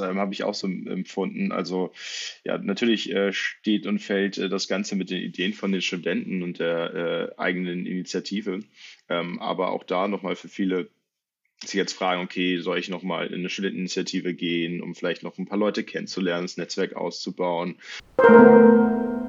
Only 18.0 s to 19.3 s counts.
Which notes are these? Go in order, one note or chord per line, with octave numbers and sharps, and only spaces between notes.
C5
A#4
A3
A#4
B3